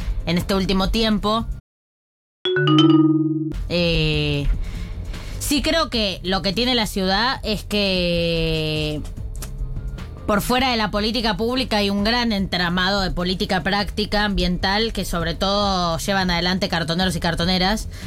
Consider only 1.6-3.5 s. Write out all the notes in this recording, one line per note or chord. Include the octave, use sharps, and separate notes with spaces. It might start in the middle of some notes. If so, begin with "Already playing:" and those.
F#4
D3
D#4
E4
D#4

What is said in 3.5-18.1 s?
Eh, sí creo que lo que tiene la ciudad es que por fuera de la política pública hay un gran entramado de política práctica ambiental que sobre todo llevan adelante cartoneros y cartoneras,